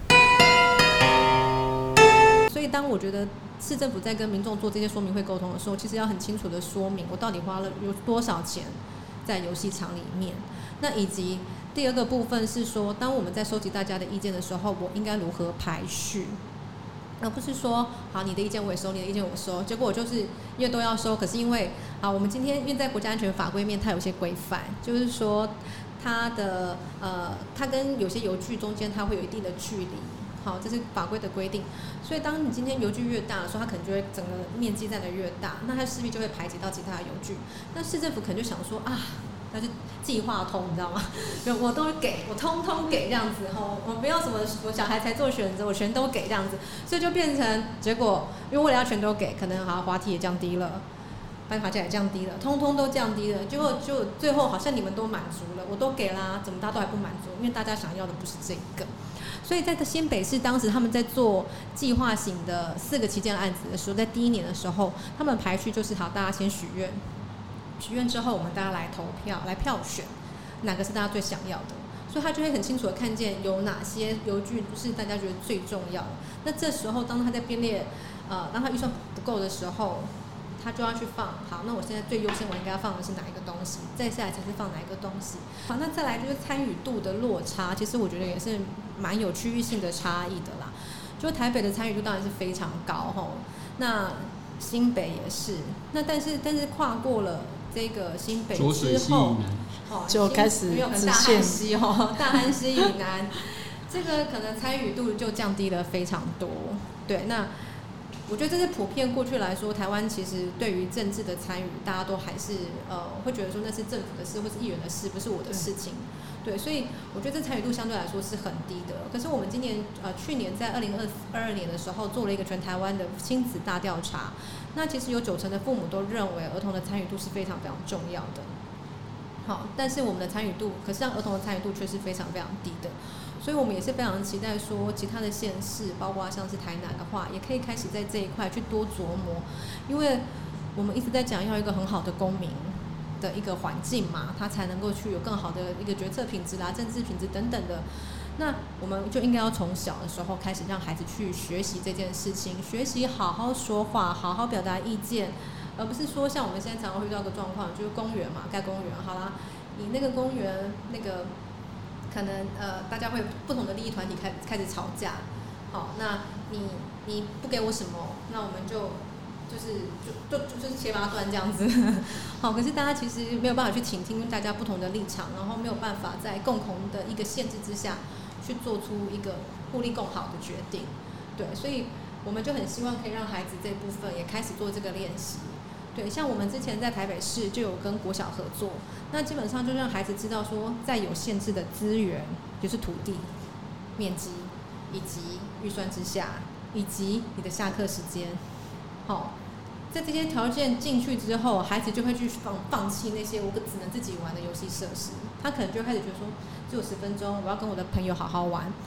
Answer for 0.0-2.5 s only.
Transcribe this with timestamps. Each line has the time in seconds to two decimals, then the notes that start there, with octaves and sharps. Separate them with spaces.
0.10 B4
0.40 F5
0.79 D#5
1.01 C3
1.97 A4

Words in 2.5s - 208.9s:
所以当我觉得市政府在跟民众做这些说明会沟通的时候，其实要很清楚的说明我到底花了有多少钱在游戏场里面，那以及。第二个部分是说，当我们在收集大家的意见的时候，我应该如何排序，而不是说，好，你的意见我也收，你的意见我收，结果我就是因为都要收，可是因为，好，我们今天因为在国家安全法规面，它有些规范，就是说它的呃，它跟有些邮局中间它会有一定的距离，好，这是法规的规定，所以当你今天游具越大的时候，它可能就会整个面积占得越大，那它势必就会排挤到其他的邮局，那市政府可能就想说啊。那就计划通，你知道吗？就 我都给我通通给这样子吼，我不要什么我小孩才做选择，我全都给这样子，所以就变成结果，因为为了要全都给，可能好像滑梯也降低了，办卡价也降低了，通通都降低了，结果就最后好像你们都满足了，我都给啦，怎么大家都还不满足？因为大家想要的不是这个，所以在新北市当时他们在做计划型的四个旗舰案子的时候，在第一年的时候，他们排序就是好，大家先许愿。许愿之后，我们大家来投票，来票选哪个是大家最想要的，所以他就会很清楚的看见有哪些邮局是大家觉得最重要的。那这时候，当他在编列，呃，当他预算不够的时候，他就要去放。好，那我现在最优先，我应该要放的是哪一个东西？再下来才是放哪一个东西？好，那再来就是参与度的落差，其实我觉得也是蛮有区域性的差异的啦。就台北的参与度当然是非常高吼，那新北也是。那但是但是跨过了。这个新北之后，哦，就开始没有大汉溪哦， 大汉溪以南，这个可能参与度就降低了非常多。对，那我觉得这是普遍过去来说，台湾其实对于政治的参与，大家都还是呃会觉得说那是政府的事或是议员的事，不是我的事情。对，所以我觉得这参与度相对来说是很低的。可是我们今年呃去年在二零二二二年的时候做了一个全台湾的亲子大调查。那其实有九成的父母都认为儿童的参与度是非常非常重要的，好，但是我们的参与度，可是让儿童的参与度却是非常非常低的，所以我们也是非常期待说，其他的县市，包括像是台南的话，也可以开始在这一块去多琢磨，因为我们一直在讲要一个很好的公民的一个环境嘛，他才能够去有更好的一个决策品质啦、政治品质等等的。那我们就应该要从小的时候开始让孩子去学习这件事情，学习好好说话，好好表达意见，而不是说像我们现在常常会遇到的状况，就是公园嘛，盖公园，好啦，你那个公园那个可能呃，大家会不同的利益团体开开始吵架，好，那你你不给我什么，那我们就就是就就就是切八段这样子，好，可是大家其实没有办法去倾听大家不同的立场，然后没有办法在共同的一个限制之下。去做出一个互利共好的决定，对，所以我们就很希望可以让孩子这部分也开始做这个练习，对，像我们之前在台北市就有跟国小合作，那基本上就让孩子知道说，在有限制的资源，就是土地、面积以及预算之下，以及你的下课时间，好，在这些条件进去之后，孩子就会去放放弃那些我只能自己玩的游戏设施，他可能就开始觉得说。只有十分钟，我要跟我的朋友好好玩。